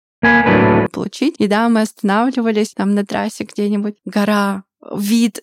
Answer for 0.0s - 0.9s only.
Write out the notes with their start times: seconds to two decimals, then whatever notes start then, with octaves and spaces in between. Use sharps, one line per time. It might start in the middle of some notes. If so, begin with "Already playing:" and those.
0.23 A#3 G#5 B5
0.46 A2 F#3 A3 D4 B4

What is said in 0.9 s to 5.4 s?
получить. И да, мы останавливались там на трассе где-нибудь, гора, вид